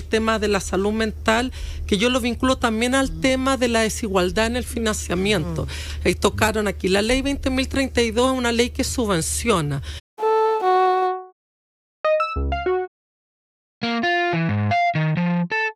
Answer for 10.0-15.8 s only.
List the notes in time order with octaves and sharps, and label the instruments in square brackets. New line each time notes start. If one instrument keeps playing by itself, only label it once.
[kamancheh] A4
F#4
[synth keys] D#5
E6
C#2
F5
F#4
[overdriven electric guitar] A#3
F4
E3
G#2
F5
D#3
F3
A4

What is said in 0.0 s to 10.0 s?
tema de la salud mental, que yo lo vinculo también al tema de la desigualdad en el financiamiento. Ahí tocaron aquí. La ley 20.032 es una ley que subvenciona.